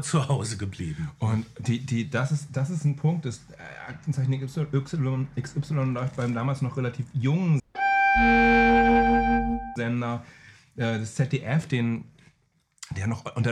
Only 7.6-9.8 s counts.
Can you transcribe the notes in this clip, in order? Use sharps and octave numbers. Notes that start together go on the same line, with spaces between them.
G5
G1 A#3